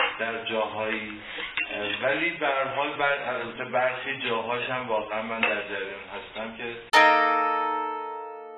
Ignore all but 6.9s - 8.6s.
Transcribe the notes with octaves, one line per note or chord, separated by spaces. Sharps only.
A#3 D#4 A4 A#5